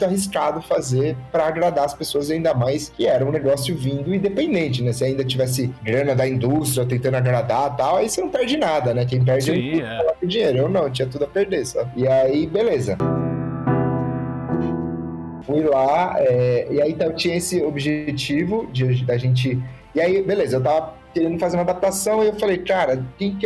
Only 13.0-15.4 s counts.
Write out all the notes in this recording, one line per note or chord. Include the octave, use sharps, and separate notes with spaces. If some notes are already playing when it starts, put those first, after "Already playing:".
Already playing: E2 C3 E3 B3
E2 C3 E3 B3
F2 E3 B3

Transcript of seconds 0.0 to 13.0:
arriscado fazer pra agradar as pessoas, ainda mais que era um negócio vindo independente, né? Se ainda tivesse grana da indústria tentando agradar e tal, aí você não perde nada, né? Quem perde é o Sim, é. com dinheiro. Eu não, tinha tudo a perder, sabe? E aí, beleza.